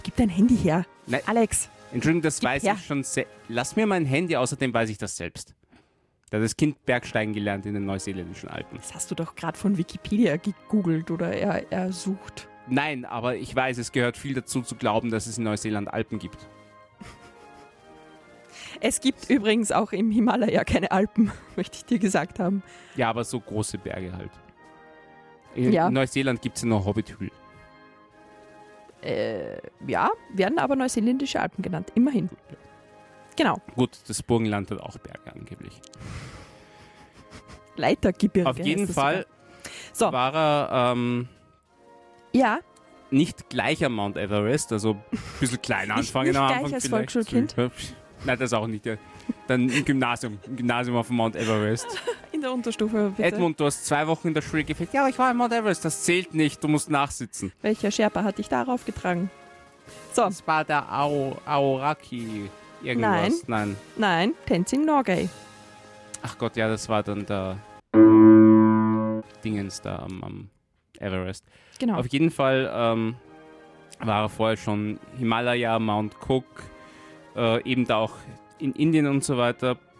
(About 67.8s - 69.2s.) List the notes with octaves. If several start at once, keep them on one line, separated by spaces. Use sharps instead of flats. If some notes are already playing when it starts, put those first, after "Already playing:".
A2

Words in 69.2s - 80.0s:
Dingens da am, am Everest. Genau. Auf jeden Fall ähm, war er vorher schon Himalaya, Mount Cook, äh, eben da auch in Indien und so weiter,